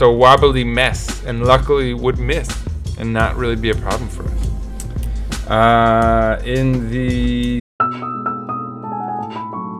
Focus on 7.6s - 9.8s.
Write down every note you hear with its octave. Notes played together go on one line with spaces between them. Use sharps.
B2 E6
D#6
G#3
E6
B2 D#6
G#3 A5
G#5
F#5
G#5
A2 A5
B5
F#3 A3 C#6